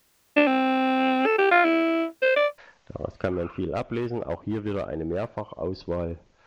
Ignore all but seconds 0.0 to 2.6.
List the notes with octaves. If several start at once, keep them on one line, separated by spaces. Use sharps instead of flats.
D4
C4
A4
G4
F4
E4
C5
D5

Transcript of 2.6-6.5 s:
Daraus kann man viel ablesen. Auch hier wieder eine Mehrfachauswahl